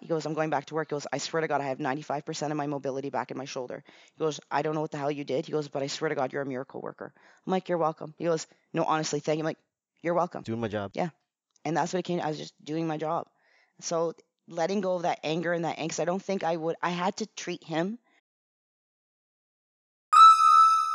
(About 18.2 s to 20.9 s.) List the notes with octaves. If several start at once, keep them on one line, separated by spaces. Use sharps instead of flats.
D#6 E6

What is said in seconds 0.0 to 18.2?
He goes, I'm going back to work. He goes, I swear to God, I have 95% of my mobility back in my shoulder. He goes, I don't know what the hell you did. He goes, but I swear to God, you're a miracle worker. I'm like, you're welcome. He goes, no, honestly, thank you. I'm like, you're welcome. Doing my job. Yeah. And that's what it came. I was just doing my job. So letting go of that anger and that angst, I don't think I would. I had to treat him